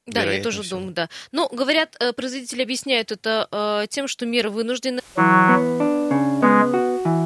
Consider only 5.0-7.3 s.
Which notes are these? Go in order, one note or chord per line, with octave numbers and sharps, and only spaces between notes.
E3 F#3
B3
D4
C#3
G#3 B3
F#4
E3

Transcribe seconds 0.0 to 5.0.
Да, я тоже всего. думаю, да. Но, говорят, производители объясняют это тем, что мера вынуждена.